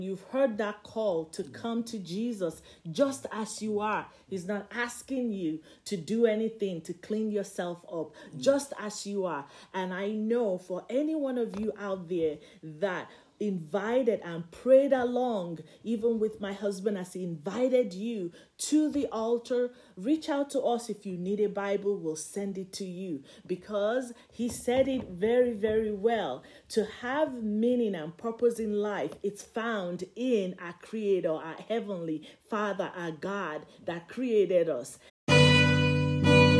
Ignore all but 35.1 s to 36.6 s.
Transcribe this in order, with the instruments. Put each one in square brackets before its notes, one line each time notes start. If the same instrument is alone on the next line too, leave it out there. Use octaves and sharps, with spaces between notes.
[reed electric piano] F#2 D3 B3 D4 [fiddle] B4
[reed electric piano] F#2 D3 B3 D4 [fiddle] B4